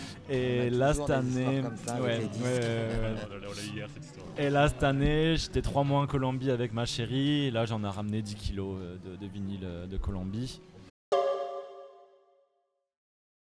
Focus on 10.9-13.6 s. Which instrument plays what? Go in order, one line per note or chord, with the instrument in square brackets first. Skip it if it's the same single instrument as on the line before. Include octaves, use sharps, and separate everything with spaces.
[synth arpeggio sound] G4 C#5 F5 C6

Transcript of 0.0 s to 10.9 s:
Et là cette année. Et là, cette année, j'étais trois mois en Colombie avec ma chérie. Et là, j'en ai ramené 10 kilos euh, de, de vinyle euh, de Colombie.